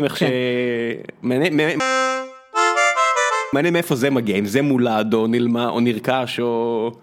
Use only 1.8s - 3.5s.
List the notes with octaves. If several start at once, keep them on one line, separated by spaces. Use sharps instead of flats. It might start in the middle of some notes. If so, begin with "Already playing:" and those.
Already playing: C4
F4 A4
D5 F5
C5 E5
B4 D5
A4 C5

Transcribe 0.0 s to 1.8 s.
איך ש... כן. מעניין